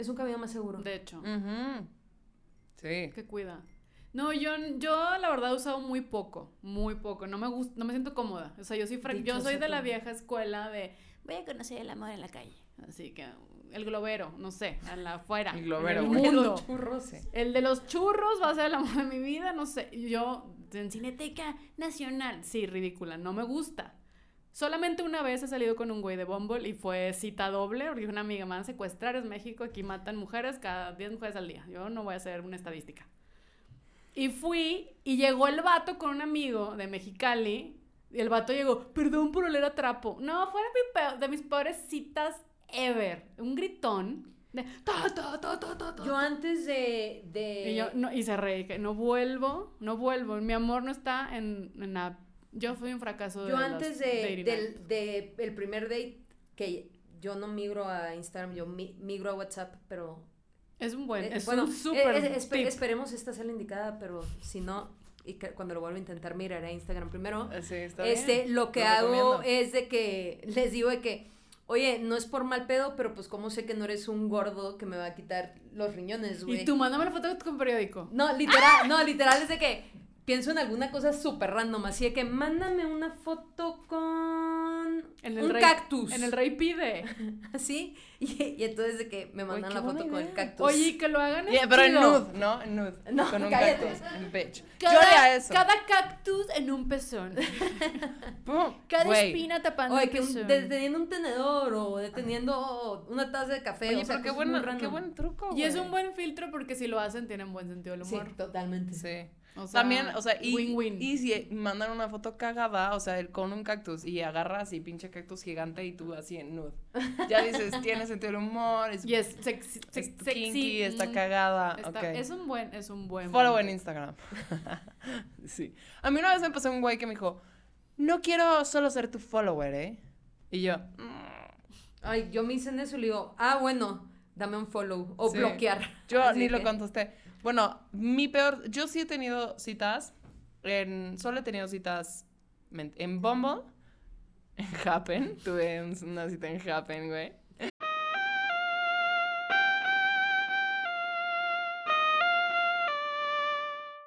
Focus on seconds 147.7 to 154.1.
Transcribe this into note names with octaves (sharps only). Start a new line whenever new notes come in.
D#5
G5
F5
G5
G5
G5
F5
D#5
F5
F5
D5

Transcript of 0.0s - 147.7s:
Es un camino más seguro. De hecho. Ujú. Sí. Que cuida. No, yo, yo la verdad he usado muy poco, muy poco. No me gusta, no me siento cómoda. O sea, yo soy, fra- yo soy de la vieja escuela de voy a conocer el amor en la calle. Así que el globero, no sé, en la afuera. El globero, el mundo. Churros, sí. El de los churros va a ser el amor de mi vida, no sé. Yo, en Cineteca Nacional, sí, ridícula, no me gusta. Solamente una vez he salido con un güey de Bumble y fue cita doble, porque una amiga me van a secuestrar, es México, aquí matan mujeres cada 10 mujeres al día. Yo no voy a hacer una estadística. Y fui y llegó el vato con un amigo de Mexicali. Y el vato llegó, perdón por oler a trapo. No, fue de, mi de mis peores citas ever. Un gritón. De, ta, ta, ta, Yo antes de... de... y yo, no, y cerré, dije, no vuelvo, no vuelvo. Mi amor no está en, en la... Yo fui un fracaso de Yo los antes de, del de el primer date, que yo no migro a Instagram, yo mi- migro a WhatsApp, pero... Es un buen, eh, es bueno, un súper eh, eh, espe- tip. esperemos esta sea la indicada, pero si no, y que cuando lo vuelva a intentar, miraré a Instagram primero. Sí, está este, bien. lo que Lo hago recomiendo. es de que les digo de que, oye, no es por mal pedo, pero pues como sé que no eres un gordo que me va a quitar los riñones, güey. Y tú, mándame la foto con periódico. No, literal, no, literal es de que pienso en alguna cosa súper random, así de que mándame una foto con En el un rey, cactus. En el rey pide. Así, y, y entonces de que me mandan la foto con el cactus. Oye, y que lo hagan Yeah, pero en nude, ¿no? En nude. No, con un cállate. cactus. En bitch. Cada, Yo haría eso. cada cactus en un pezón. Cada Güey. espina tapando Oye, que un- pezón. deteniendo un tenedor o deteniendo una taza de café. Oye, o sea, pero qué, buena- qué buen truco, Y es un buen filtro porque si lo hacen tienen buen sentido del Sí, humor. totalmente. Sí. O sea, También, o sea, y, y si mandan una foto cagada, o sea, el- con un cactus y agarras y pinche cactus gigante y tú así en nude. Ya dices, tiene sentido del humor, es, Y es sexy, es kinky, sexy, está cagada. está-. Es un buen, es un buen. Follow en. Instagram. sí. A mí una vez me pasó un güey que me dijo, no quiero solo ser tu follower, ¿eh? Y yo, "Mm". Ay, yo me hice en eso y le digo, ah, bueno, dame un follow o Sí. bloquear. Yo Así ni lo contesté. Bueno, mi peor, yo sí he tenido citas, en, solo he tenido citas en Bumble, en Happen, tuve un- una cita en Happen, güey.